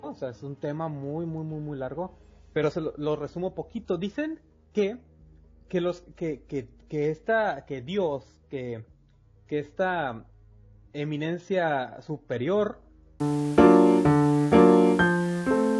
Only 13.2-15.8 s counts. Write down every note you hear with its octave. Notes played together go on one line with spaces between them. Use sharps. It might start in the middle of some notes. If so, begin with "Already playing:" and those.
Already playing: D3
F#3 A#3 D4 F4
D3
F#3 A#3 D4 F4
F3 G6
A3 C4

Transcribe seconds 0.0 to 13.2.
o sea, es un tema muy, muy, muy, muy largo, pero se lo, resumo poquito. Dicen que, que los, que, que, que esta, que Dios, que, que esta eminencia superior,